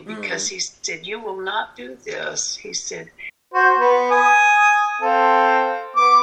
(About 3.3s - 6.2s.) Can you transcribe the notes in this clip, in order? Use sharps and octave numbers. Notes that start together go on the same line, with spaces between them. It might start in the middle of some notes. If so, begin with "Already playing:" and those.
F#4 C5
B3
G#5 D#6
C4 A4 F5
B3 D6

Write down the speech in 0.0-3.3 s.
because mm. he said, You will not do this. He said,